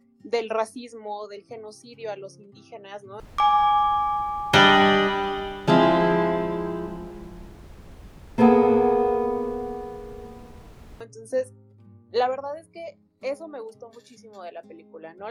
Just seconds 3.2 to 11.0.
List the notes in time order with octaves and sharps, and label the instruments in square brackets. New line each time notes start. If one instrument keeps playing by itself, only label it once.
[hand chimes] G#5 D6
[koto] G3 D4 D#5
[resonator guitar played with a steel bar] F3 G#3 C4 E4
[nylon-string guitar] A#3 B3 G#4 A4 F#5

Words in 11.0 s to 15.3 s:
Entonces, la verdad es que eso me gustó muchísimo de la película, ¿no?